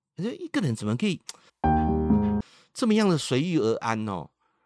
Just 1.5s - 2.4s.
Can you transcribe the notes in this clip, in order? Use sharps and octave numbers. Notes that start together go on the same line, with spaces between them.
D#2 G5
G3
G#2